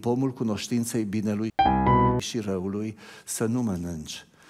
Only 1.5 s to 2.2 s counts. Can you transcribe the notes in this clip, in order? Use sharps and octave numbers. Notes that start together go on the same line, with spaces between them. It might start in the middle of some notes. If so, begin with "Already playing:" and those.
G5
C2 G#5
B2 B5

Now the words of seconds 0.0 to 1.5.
pomul cunoștinței binelui